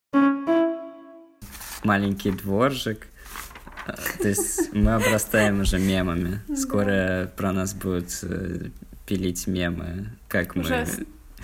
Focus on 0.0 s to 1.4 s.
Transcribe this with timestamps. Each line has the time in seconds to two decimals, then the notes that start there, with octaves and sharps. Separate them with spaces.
0.14 C#4
0.47 E4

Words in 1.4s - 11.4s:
маленький дворжик. То есть мы обрастаем уже мемами. Скоро про нас будут э, пилить мемы, как мы...